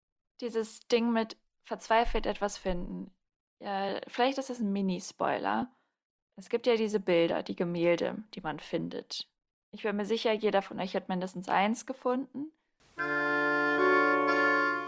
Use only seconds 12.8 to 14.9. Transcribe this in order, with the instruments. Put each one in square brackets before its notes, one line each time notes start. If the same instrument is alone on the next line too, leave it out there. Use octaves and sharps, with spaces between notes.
[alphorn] D3 [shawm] F4 [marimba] G6
[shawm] F4 [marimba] F#4 [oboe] C#5
[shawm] F4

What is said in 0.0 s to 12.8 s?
dieses Ding mit verzweifelt etwas finden, ja, vielleicht ist es ein Mini-Spoiler. Es gibt ja diese Bilder, die Gemälde, die man findet. Ich bin mir sicher, jeder von euch hat mindestens eins gefunden.